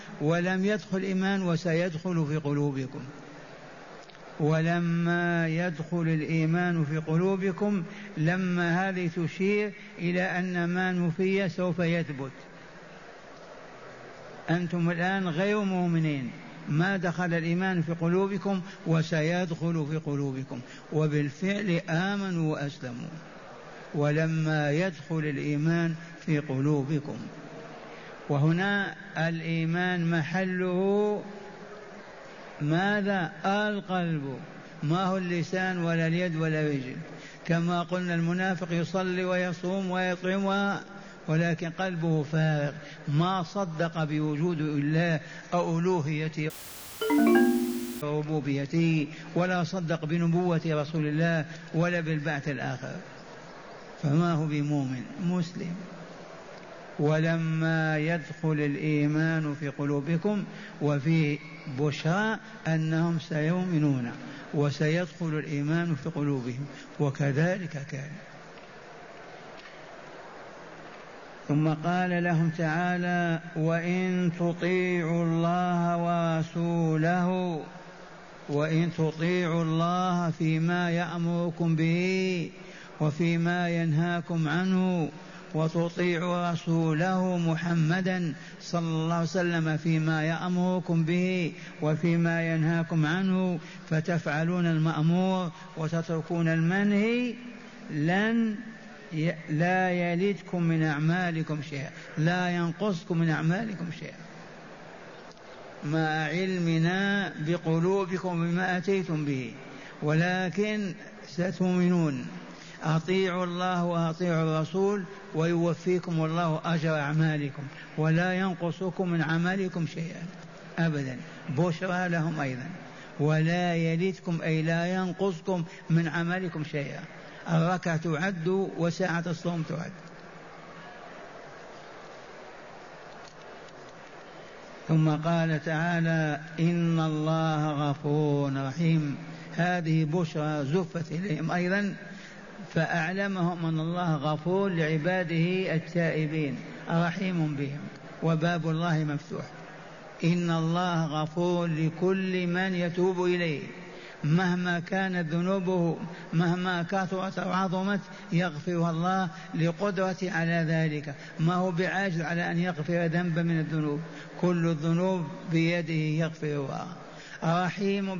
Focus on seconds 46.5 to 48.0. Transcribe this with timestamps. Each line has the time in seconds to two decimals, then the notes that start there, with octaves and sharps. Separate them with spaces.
47.01 A4
47.10 D4
47.18 A#3
47.27 F4
47.35 B3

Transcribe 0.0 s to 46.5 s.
ولم يدخل الإيمان وسيدخل في قلوبكم. ولما يدخل الإيمان في قلوبكم لما هذه تشير إلى أن ما نفي سوف يثبت. أنتم الآن غير مؤمنين. ما دخل الإيمان في قلوبكم وسيدخل في قلوبكم. وبالفعل آمنوا وأسلموا. ولما يدخل الإيمان في قلوبكم. وهنا الإيمان محله ماذا؟ القلب. ما هو اللسان ولا اليد ولا الرجل. كما قلنا المنافق يصلي ويصوم ويطعم ولكن قلبه فارغ. ما صدق بوجود الله أو ألوهيته